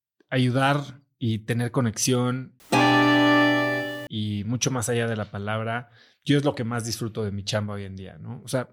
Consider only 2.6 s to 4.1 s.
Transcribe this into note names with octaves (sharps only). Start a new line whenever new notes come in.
B2 D4 G4 D5 E5 G#5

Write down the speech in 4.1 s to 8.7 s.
y mucho más allá de la palabra, yo es lo que más disfruto de mi chamba hoy en día, ¿no? O sea,